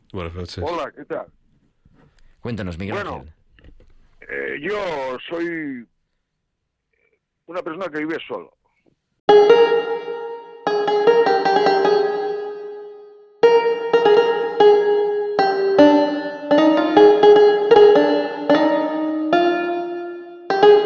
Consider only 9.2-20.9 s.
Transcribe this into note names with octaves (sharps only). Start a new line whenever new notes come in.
G#4
A#4
G#4
G#4
A#4
G4
G4
G#4
G4
G#4
A#4
A#4
G#4
A#4
G#4
G4
D4
D4
D#4
F4
G#4
G#4
G#4
A#4
G#4
D4
D4
D#4
F4
G4
G#4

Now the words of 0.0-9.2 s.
Buenas noches. Hola, ¿qué tal? Cuéntanos, Miguel Bueno, Ángel. Eh, yo soy una persona que vive solo.